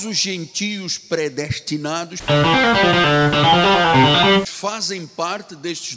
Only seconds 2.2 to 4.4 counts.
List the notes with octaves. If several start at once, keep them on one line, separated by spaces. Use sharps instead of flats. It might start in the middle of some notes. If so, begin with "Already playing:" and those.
D3
E3
C4
A#3
G3
F3
F3
D3
D3
E3
F3
G3
F3
E3
C3
D3
F3
G3